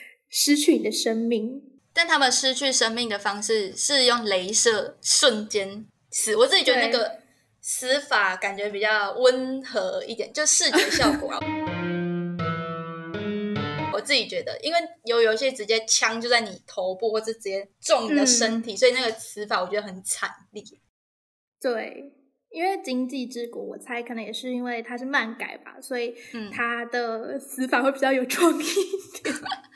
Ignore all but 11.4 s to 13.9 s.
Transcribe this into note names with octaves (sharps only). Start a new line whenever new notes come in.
D#4
F3
E3
G#3
D3
D#4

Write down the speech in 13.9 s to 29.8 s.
我自己觉得，因为有游戏直接枪就在你头部或者直接中你的身体，所以那个死法我觉得很惨烈。对，因为《经济之国》，我猜可能也是因为它是漫改吧，所以它的死法会比较有创意一点，